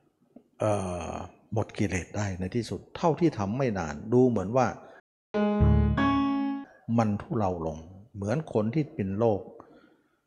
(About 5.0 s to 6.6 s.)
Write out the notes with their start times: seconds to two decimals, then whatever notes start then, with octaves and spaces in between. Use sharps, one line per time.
5.34 G#3
5.60 D2 A2 D3
5.97 A3 C#4 C#6 G#6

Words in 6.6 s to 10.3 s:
มันทุเลาลงเหมือนคนที่เป็นโรค